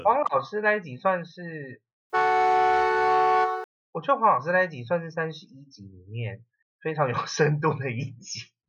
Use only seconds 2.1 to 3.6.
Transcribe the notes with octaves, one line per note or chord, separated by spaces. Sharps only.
F#4 A4 F#5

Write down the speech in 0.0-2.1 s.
黄老师那一集算是，